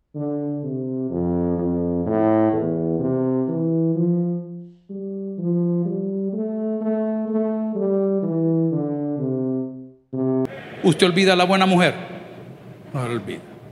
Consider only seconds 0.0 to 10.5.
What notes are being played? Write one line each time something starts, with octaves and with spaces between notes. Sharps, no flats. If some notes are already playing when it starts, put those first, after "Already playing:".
D3
C3
F2
F2
A2
E2
C3
E3
F3
G3
F3
G3
A3
A3
A3
G3
E3
D3
C3
C3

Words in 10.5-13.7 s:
¿Usted olvida a la buena mujer? No la olvida.